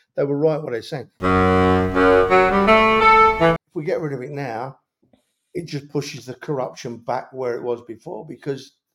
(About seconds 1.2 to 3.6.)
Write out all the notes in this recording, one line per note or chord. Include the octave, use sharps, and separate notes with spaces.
F#2
F#2
F#3
G3
A3
A4
E3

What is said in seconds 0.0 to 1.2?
They were right what they're saying.